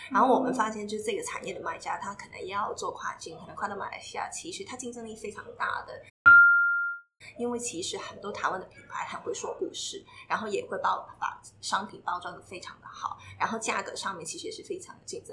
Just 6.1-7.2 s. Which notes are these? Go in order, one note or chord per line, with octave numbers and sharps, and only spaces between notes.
F6